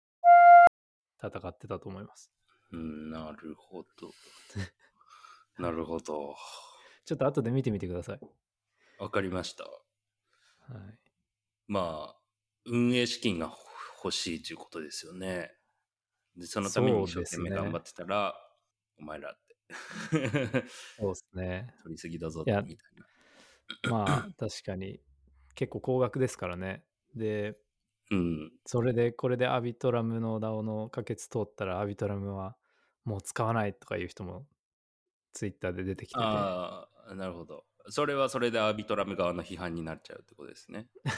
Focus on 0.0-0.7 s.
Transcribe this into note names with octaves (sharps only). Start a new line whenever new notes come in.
F5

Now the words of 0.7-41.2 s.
戦ってたと思います。うん、なるほど。なるほど。ちょっと後で見てみてください。わかりました。はい。まあ、運営資金が欲しいということですよね。で、そのために一生懸命頑張ってたら、お前ら。そうですね。取りすぎだぞ、みたいな。まあ、確かに、結構高額ですからね。で、うん。それで、これでアビトラムの DAO の可決通ったら、アビトラムは もう使わないとかいう人も、ツイッターで出てきてて。ああ、なるほど。それはそれでアービトラム側の批判になっちゃうってことですね。